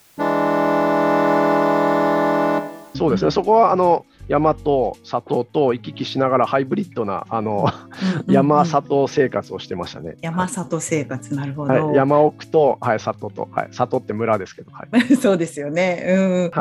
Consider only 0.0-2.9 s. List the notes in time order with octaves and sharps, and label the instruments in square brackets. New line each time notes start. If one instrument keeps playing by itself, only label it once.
[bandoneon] E3 G#3 D4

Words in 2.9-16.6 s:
そうですね、そこはあの山と里と行き来しながらハイブリッドなあの、山里生活をしてましたね。山里生活なるほど、はい、山奥と、はい、里と、はい、里って村ですけど、はい、 そうですよね、うん。